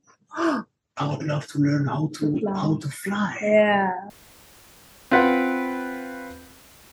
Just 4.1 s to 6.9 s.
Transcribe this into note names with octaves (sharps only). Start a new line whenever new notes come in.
C4 F4 B4 F#5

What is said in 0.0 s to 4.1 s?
oh, I would love to learn how to Fly. how to fly. Yeah.